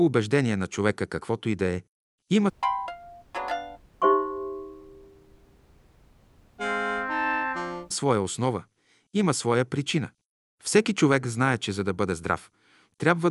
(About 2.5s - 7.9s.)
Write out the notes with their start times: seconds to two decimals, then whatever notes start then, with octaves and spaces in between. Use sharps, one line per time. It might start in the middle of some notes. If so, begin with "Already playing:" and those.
2.63 F5 G5 B5 C6
2.88 F5
3.35 C#3 F#3 B3 D4
3.48 B3 D4 F5
4.02 D#4 G4 C5 E5 C6 C#6
6.60 G#3 C4 F5
7.09 D#4 A5
7.55 F3 D4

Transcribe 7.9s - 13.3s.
своя основа, има своя причина. Всеки човек знае, че за да бъде здрав, трябва